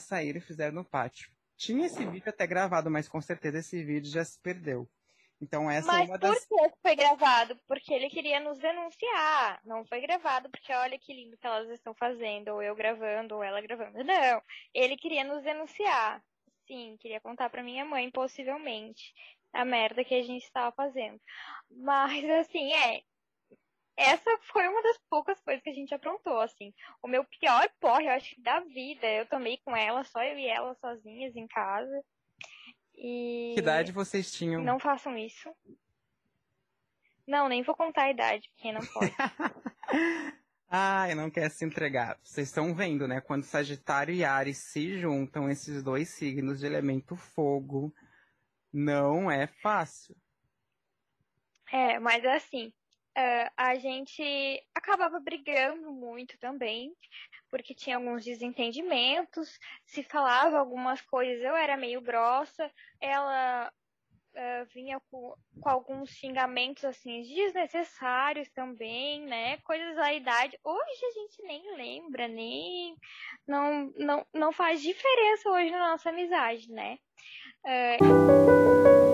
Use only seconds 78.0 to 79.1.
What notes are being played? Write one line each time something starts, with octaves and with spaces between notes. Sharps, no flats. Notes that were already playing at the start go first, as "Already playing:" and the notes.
Already playing: G2 E3 G4
B4
C#5
B4
B4
C#5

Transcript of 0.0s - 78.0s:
saíram e fizeram no pátio. Tinha esse vídeo até gravado, mas com certeza esse vídeo já se perdeu. Então essa mas é uma das... por que foi gravado? Porque ele queria nos denunciar. Não foi gravado porque olha que lindo que elas estão fazendo, ou eu gravando, ou ela gravando. Não, ele queria nos denunciar. Sim, queria contar para minha mãe, possivelmente a merda que a gente estava fazendo. Mas, assim, é. Essa foi uma das poucas coisas que a gente aprontou, assim. O meu pior porre, eu acho que da vida, eu tomei com ela, só eu e ela sozinhas em casa. E. Que idade vocês tinham? Não façam isso. Não, nem vou contar a idade, porque não pode. Ai, não quer se entregar. Vocês estão vendo, né? Quando Sagitário e Ares se juntam, esses dois signos de elemento fogo, não é fácil. É, mas assim, uh, a gente acabava brigando muito também, porque tinha alguns desentendimentos, se falava algumas coisas, eu era meio grossa, ela uh, vinha com, com, alguns xingamentos assim desnecessários também, né? Coisas da idade. Hoje a gente nem lembra, nem não, não, não faz diferença hoje na nossa amizade, né? Uh,